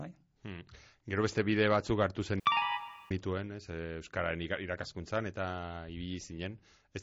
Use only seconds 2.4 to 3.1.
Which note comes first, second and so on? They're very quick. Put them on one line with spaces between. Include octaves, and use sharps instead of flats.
D6 A#5 G#5 B5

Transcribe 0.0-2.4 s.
bai. Hmm. Gero beste bide batzuk hartu zen